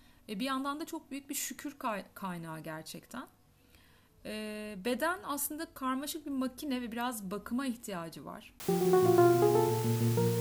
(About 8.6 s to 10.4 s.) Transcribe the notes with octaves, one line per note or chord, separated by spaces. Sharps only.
F3 G4
F#4
F3
F#4
A#2 F4
B2 F4
B2
G#4
B2 A4
A#2
A#2
A#2
F3 A#4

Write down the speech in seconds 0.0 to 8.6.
e, bir yandan da çok büyük bir şükür kaynağı gerçekten. E, beden aslında karmaşık bir makine ve biraz bakıma ihtiyacı var.